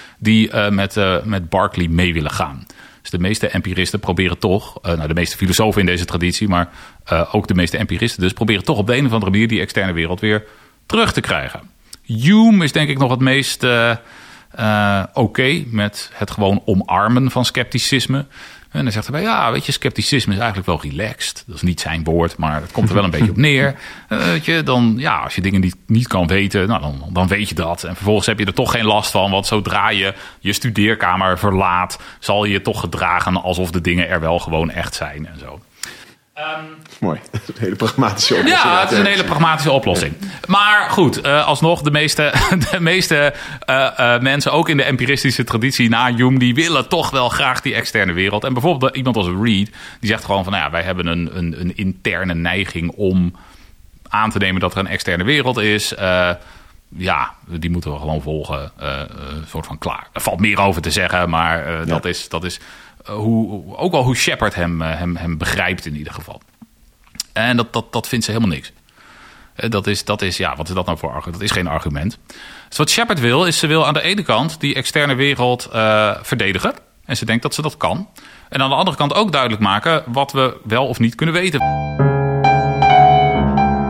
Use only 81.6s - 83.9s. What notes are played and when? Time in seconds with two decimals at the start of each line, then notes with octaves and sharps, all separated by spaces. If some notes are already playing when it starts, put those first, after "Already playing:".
Already playing: D2 G5
81.99 C#3
82.44 D2 G5
82.82 G5
82.89 D2 F#5
83.35 C#2
83.57 G5